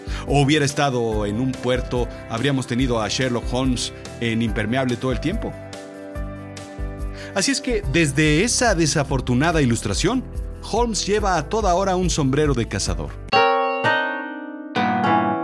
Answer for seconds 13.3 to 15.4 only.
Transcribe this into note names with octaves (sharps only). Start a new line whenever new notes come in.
C4 A#4 C#5
D4 D#4 D#5
G2 A#2 B3
E3 C#4